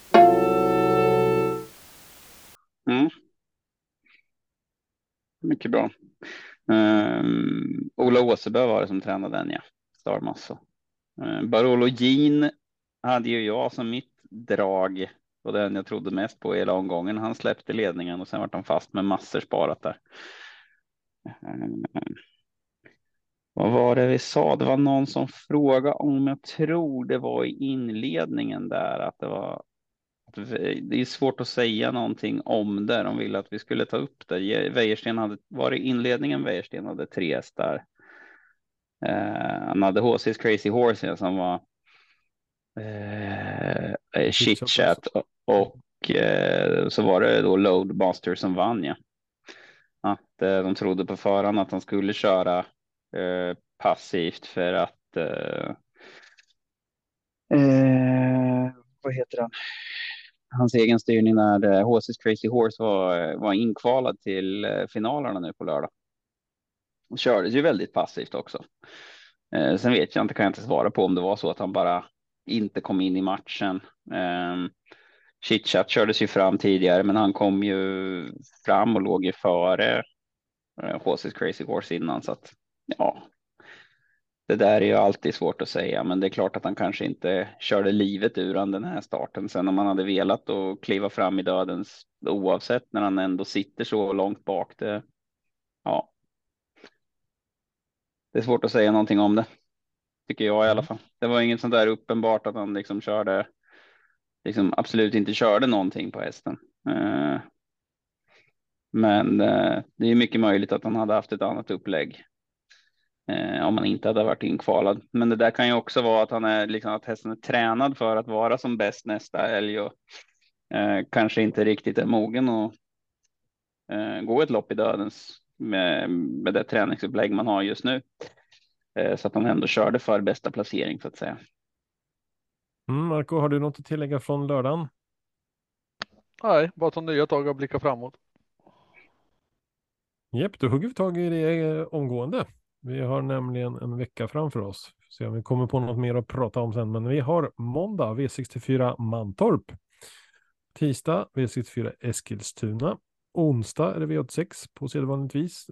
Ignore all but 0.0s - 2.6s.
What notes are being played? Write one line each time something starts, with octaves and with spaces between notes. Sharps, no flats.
C2 F#3 F4 A4 C#5 F5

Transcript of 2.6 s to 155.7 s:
Mm. Mycket bra. Um, Ola Åsebö var det som tränade den, ja. Starmassa. Uh, Barolo Jean hade ju jag som mitt drag och den jag trodde mest på hela omgången. Han släppte ledningen och sen vart han fast med massor sparat där. Eh, vad var det vi sa? Det var någon som frågade om jag tror det var i inledningen där att det var. det är svårt att säga någonting om det. De ville att vi skulle ta upp det. Wäjersten hade var det inledningen. Wäjersten hade tre hästar. Eh, han hade HC's Crazy Horse som var eh, chitchat och, och eh, så var det då Loadmaster som vann. Ja. Att eh, de trodde på förhand att han skulle köra Eh, passivt för att eh, eh, vad heter han? Hans egen styrning när HC's Crazy Horse var, var inkvalad till finalerna nu på lördag. Och kördes ju väldigt passivt också. Eh, sen vet jag inte, kan jag inte svara på om det var så att han bara inte kom in i matchen. Eh, Chitchat kördes ju fram tidigare, men han kom ju fram och låg ju före eh, HC's Crazy Horse innan. Så att ja, det där är ju alltid svårt att säga, men det är klart att han kanske inte körde livet ur han den här starten. Sen om han hade velat och kliva fram i dödens oavsett när han ändå sitter så långt bak. Det, ja. Det är svårt att säga någonting om det. Tycker jag i alla fall. Det var inget sånt där uppenbart att han liksom körde, liksom absolut inte körde någonting på hästen. Eh, men eh, det är mycket möjligt att han hade haft ett annat upplägg eh, om han inte hade varit inkvalad. Men det där kan ju också vara att han är liksom att hästen är tränad för att vara som bäst nästa helg och eh, kanske inte riktigt är mogen att eh, gå ett lopp i dödens med, med det träningsupplägg man har just nu. Eh, så att han ändå körde för bästa placering så att säga. Mm, Marco, har du något att tillägga från lördagen? Nej, bara ta nya tag och blicka framåt. Japp, då hugger vi tag i det omgående. Vi har nämligen en vecka framför oss. Se om vi kommer på något mer att prata om sen. Men vi har måndag V64 Mantorp. Tisdag V64 Eskilstuna. Onsdag är det V86 på sedvanligt vis.